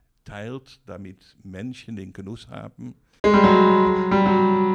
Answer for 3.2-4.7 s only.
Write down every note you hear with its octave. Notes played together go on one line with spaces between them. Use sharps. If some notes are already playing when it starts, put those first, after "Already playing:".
G#3
G3
F#3
G3
F#3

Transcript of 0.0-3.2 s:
teilt, damit Menschen den Genuss haben.